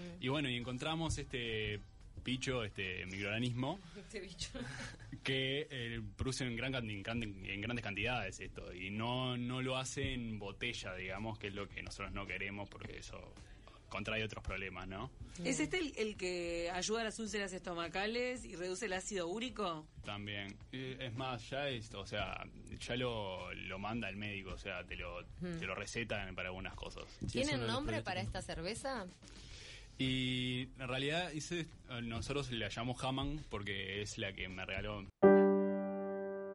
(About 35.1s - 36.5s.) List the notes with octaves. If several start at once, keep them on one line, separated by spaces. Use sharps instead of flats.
G3 D4 G4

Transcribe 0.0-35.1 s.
Y bueno, y encontramos este bicho, este microorganismo, Este bicho. que eh, produce en, gran, en, gran- en grandes cantidades esto. Y no, no lo hace en botella, digamos, que es lo que nosotros no queremos porque eso contrae otros problemas, ¿no? ¿Es este el, el que ayuda a las úlceras estomacales y reduce el ácido úrico? También. Es más, ya es, o sea, ya lo, lo manda el médico, o sea, te lo, te lo recetan para algunas cosas. ¿Tienen nombre para esta cerveza? Y en realidad ese, eh, nosotros la llamamos Haman porque es la que me regaló